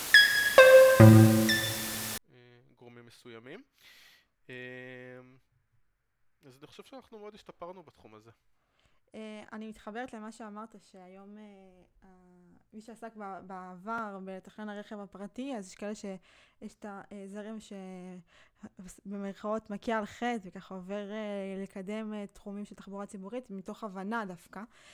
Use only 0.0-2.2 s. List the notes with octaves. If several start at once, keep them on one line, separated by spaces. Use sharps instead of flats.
G#6
C5
A2
A6